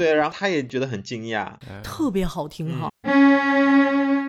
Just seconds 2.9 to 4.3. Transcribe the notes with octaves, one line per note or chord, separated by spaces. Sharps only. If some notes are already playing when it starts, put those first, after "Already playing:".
C#4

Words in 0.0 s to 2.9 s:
对，然后他也觉得很惊讶。特别好听哈。